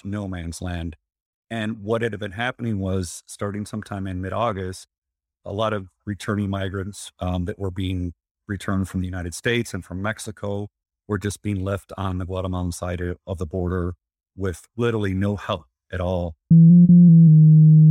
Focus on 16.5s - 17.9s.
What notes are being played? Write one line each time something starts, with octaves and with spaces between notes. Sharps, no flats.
E3
F3
F3
E3
D#3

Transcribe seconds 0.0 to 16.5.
no man's land. And what had been happening was starting sometime in mid August, a lot of returning migrants um, that were being returned from the United States and from Mexico were just being left on the Guatemalan side of the border with literally no help at all